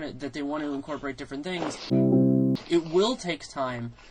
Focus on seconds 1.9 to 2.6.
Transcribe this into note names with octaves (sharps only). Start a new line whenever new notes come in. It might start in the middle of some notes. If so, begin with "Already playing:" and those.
Already playing: C3 G3 C4 E4
C3 G3 C4 E4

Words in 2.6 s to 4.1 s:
It will take time,